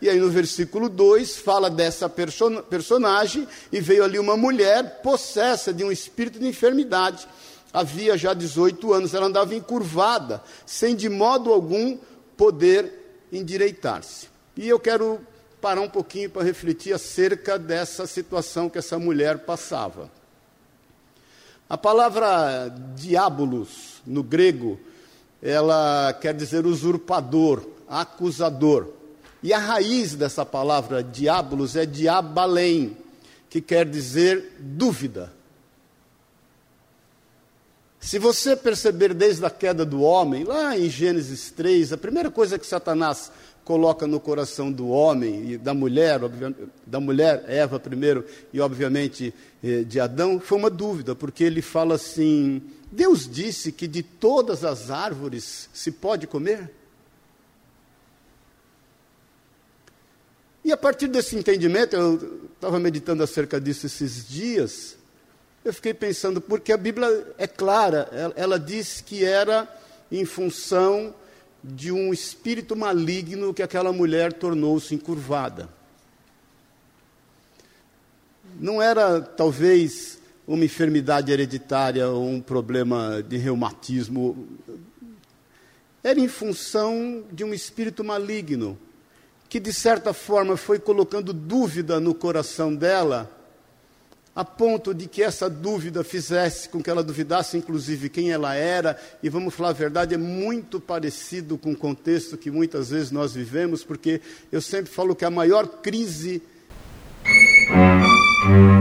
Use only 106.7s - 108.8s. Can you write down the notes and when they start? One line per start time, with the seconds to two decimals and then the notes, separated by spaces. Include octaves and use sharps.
107.28 C#7
107.72 F#2
108.04 D6
108.45 G2